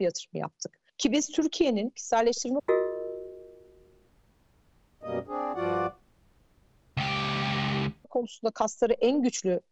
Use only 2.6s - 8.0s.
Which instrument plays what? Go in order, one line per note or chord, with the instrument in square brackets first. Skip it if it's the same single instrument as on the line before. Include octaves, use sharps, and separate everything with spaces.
[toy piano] F4 F#4 G#4 A#4 D#5 E6
[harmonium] F#2 B2 G3 A#3 D#5
C4 D4 G#4
G2 F3 F4 F#4 D5 F#5
[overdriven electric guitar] C#2 G4